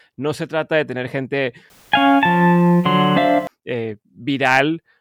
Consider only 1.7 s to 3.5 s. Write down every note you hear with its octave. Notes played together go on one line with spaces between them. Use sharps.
C#4 F5 G#5
F3 A5
D3 F#3 C6
D4 C5 E5 F5